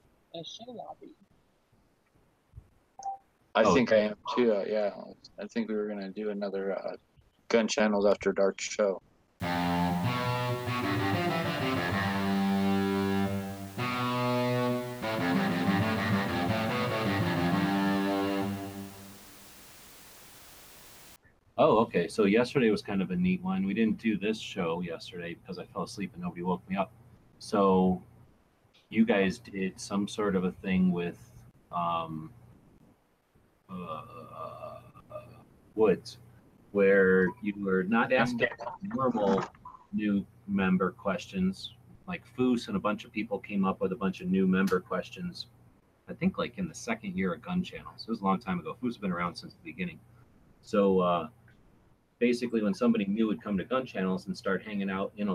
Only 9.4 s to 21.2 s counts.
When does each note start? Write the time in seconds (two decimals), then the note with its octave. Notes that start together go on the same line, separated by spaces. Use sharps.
9.42 F2
10.05 B2
10.67 B2
10.83 G2
10.98 G2
11.14 F3
11.30 E3
11.45 D3
11.61 C3
11.76 F2
11.92 G2
13.79 B2
15.03 A2
15.19 F2
15.35 G2
15.50 F2
15.66 G2
15.82 A2
15.97 G2
16.12 G2
16.28 F2
16.49 A2
16.69 B2
16.90 A2
17.06 G2
17.21 F2
17.37 F2
17.52 G2